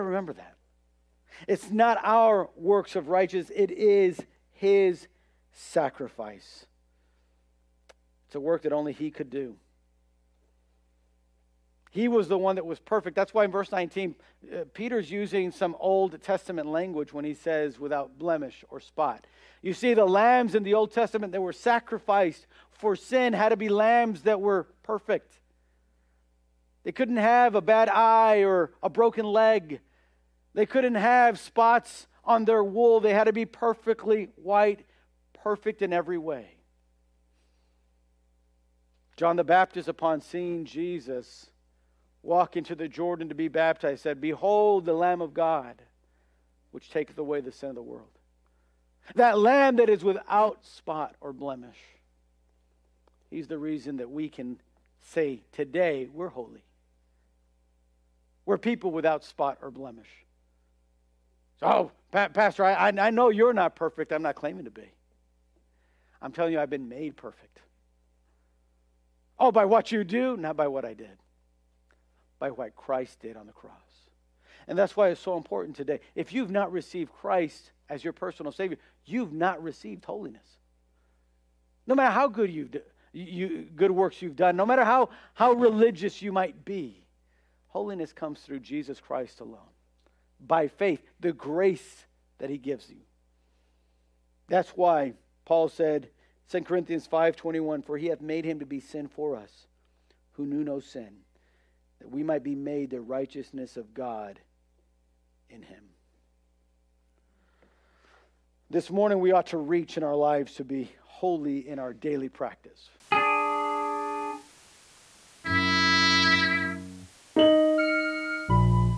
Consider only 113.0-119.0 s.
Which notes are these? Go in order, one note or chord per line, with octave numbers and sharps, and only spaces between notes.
D4 G#4
F#2 E4
D#4 F#7
F6 C#7
A#1 A#2 B5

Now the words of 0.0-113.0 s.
to remember that. It's not our works of righteousness, it is His sacrifice. It's a work that only He could do. He was the one that was perfect. That's why in verse 19, uh, Peter's using some Old Testament language when he says without blemish or spot. You see, the lambs in the Old Testament that were sacrificed for sin had to be lambs that were perfect. They couldn't have a bad eye or a broken leg. They couldn't have spots on their wool. They had to be perfectly white, perfect in every way. John the Baptist, upon seeing Jesus walk into the Jordan to be baptized, said, Behold the Lamb of God, which taketh away the sin of the world. That Lamb that is without spot or blemish. He's the reason that we can say today we're holy. We're people without spot or blemish. So, oh, Pastor, I, I know you're not perfect. I'm not claiming to be. I'm telling you, I've been made perfect. Oh, by what you do, not by what I did, by what Christ did on the cross. And that's why it's so important today. If you've not received Christ as your personal Savior, you've not received holiness. No matter how good you've you, good works you've done, no matter how, how religious you might be, holiness comes through Jesus Christ alone. By faith, the grace that he gives you. That's why Paul said, 2 Corinthians 5:21, for he hath made him to be sin for us, who knew no sin, that we might be made the righteousness of God in him. This morning we ought to reach in our lives to be holy in our daily practice.